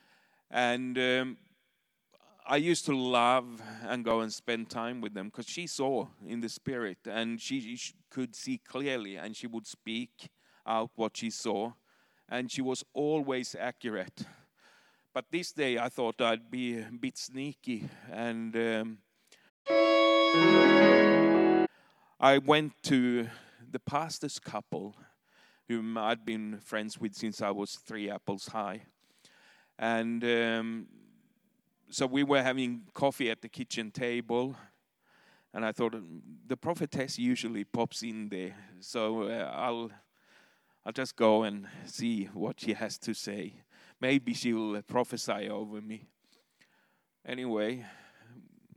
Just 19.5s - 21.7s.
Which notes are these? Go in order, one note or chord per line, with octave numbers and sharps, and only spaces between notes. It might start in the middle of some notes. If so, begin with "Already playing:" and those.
E4 C#5
E3
F#3
G#3
B3
C#4
G#3
B3
E3
F#4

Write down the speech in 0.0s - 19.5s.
And um, I used to love and go and spend time with them because she saw in the spirit and she, she, could see clearly and she would speak out what she saw and she was always accurate. But this day I thought I'd be a bit sneaky and um,